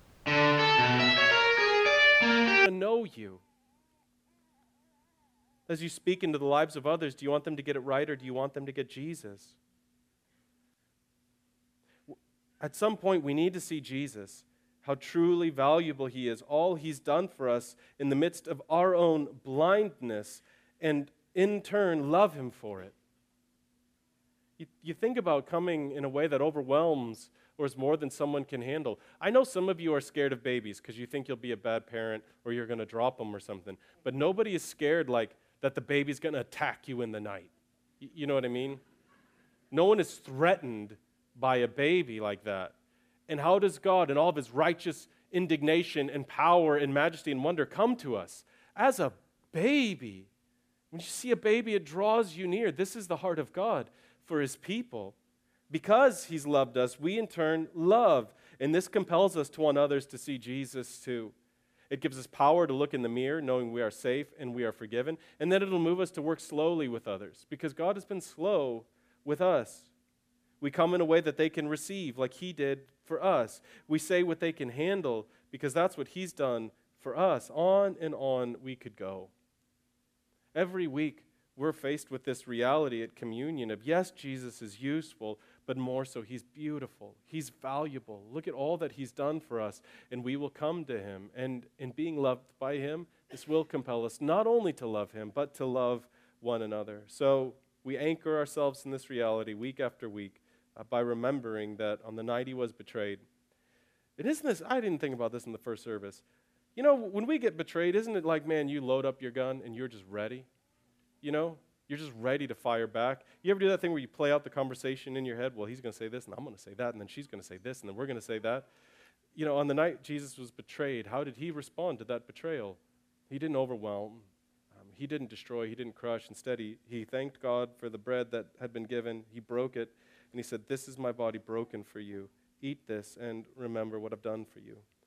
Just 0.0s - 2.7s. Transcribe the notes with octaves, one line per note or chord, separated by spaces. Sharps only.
D3
A4
B2
E5
C#5
A#4
G#4
D5
A#3
G4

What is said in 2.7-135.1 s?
to know you. As you speak into the lives of others, do you want them to get it right or do you want them to get Jesus? At some point, we need to see Jesus, how truly valuable he is, all he's done for us in the midst of our own blindness, and in turn, love him for it. You, you think about coming in a way that overwhelms or is more than someone can handle. I know some of you are scared of babies because you think you'll be a bad parent or you're going to drop them or something, but nobody is scared like that the baby's going to attack you in the night. You, you know what I mean? No one is threatened by a baby like that. And how does God, in all of his righteous indignation and power and majesty and wonder, come to us? As a baby. When you see a baby, it draws you near. This is the heart of God for his people. Because he's loved us, we in turn love. And this compels us to want others to see Jesus too. It gives us power to look in the mirror, knowing we are safe and we are forgiven. And then it'll move us to work slowly with others because God has been slow with us. We come in a way that they can receive, like He did for us. We say what they can handle because that's what He's done for us. On and on we could go. Every week, we're faced with this reality at communion of yes, Jesus is useful, but more so, he's beautiful. He's valuable. Look at all that he's done for us, and we will come to him. And in being loved by him, this will compel us not only to love him, but to love one another. So we anchor ourselves in this reality week after week Uh, by remembering that on the night he was betrayed, it isn't this, I didn't think about this in the first service. You know, when we get betrayed, isn't it like, man, you load up your gun and you're just ready? you know, you're just ready to fire back. You ever do that thing where you play out the conversation in your head? Well, he's going to say this, and I'm going to say that, and then she's going to say this, and then we're going to say that. You know, on the night Jesus was betrayed, how did he respond to that betrayal? He didn't overwhelm, um, he didn't destroy, he didn't crush. Instead, he, he thanked God for the bread that had been given. He broke it, and he said, This is my body broken for you. Eat this and remember what I've done for you.